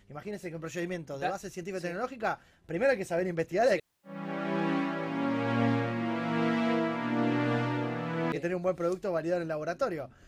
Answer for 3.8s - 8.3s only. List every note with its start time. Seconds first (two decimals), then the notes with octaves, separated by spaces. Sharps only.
4.03 E3 G3 C#4
4.96 A#2 A#3 C#4
5.92 E3 A#3 E4
6.85 B2 A#3 D4
7.80 E3 B3 E4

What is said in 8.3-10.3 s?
que tener un buen producto validado en el laboratorio.